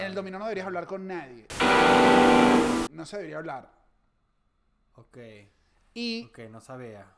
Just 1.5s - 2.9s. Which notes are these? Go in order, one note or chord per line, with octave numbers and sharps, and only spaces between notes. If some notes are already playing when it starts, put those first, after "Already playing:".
B3 D4 E4 G4 A#4 B4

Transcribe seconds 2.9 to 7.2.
No se debería hablar. Ok, Y ok, no sabía.